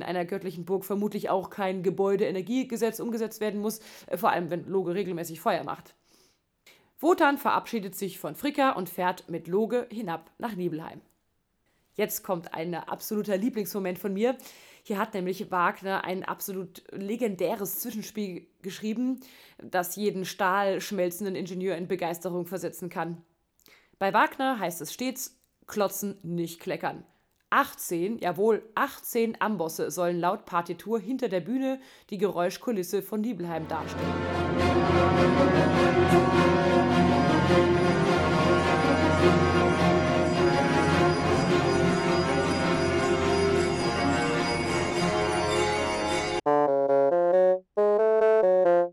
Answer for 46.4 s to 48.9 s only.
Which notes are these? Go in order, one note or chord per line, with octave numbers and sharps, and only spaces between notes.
D3
C#3
C#3
F3
F#3
G#3
A3
A3
F#3
F3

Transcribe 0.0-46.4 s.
einer göttlichen Burg vermutlich auch kein Gebäudeenergiegesetz umgesetzt werden muss, vor allem wenn Loge regelmäßig Feuer macht. Wotan verabschiedet sich von Fricka und fährt mit Loge hinab nach Nibelheim. Jetzt kommt ein absoluter Lieblingsmoment von mir. Hier hat nämlich Wagner ein absolut legendäres Zwischenspiel geschrieben, das jeden stahlschmelzenden Ingenieur in Begeisterung versetzen kann. Bei Wagner heißt es stets, klotzen, nicht kleckern. 18, jawohl, 18 Ambosse sollen laut Partitur hinter der Bühne die Geräuschkulisse von Nibelheim darstellen. Hier